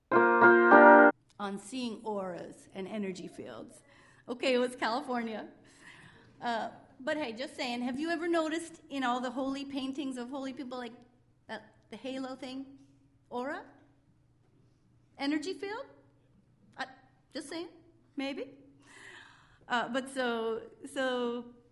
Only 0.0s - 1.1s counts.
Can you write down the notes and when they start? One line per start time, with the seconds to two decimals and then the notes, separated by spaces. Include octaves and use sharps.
0.11 A#3 F4 C5
0.41 A#3 F4 C5
0.71 A#3 D4 G4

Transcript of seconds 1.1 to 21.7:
on seeing auras and energy fields. Okay, it was California. Uh, but hey, just saying, have you ever noticed in all the holy paintings of holy people, like that, the halo thing? Aura? Energy field? Uh, just saying, maybe. Uh, but so, so